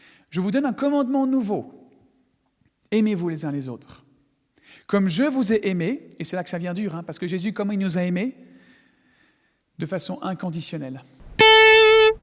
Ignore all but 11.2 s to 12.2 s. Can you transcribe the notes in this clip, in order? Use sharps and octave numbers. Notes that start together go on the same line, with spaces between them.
A4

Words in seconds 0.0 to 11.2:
Je vous donne un commandement nouveau. Aimez-vous les uns les autres. Comme je vous ai aimé, et c'est là que ça vient dur, hein, parce que Jésus, comment il nous a aimés? De façon inconditionnelle,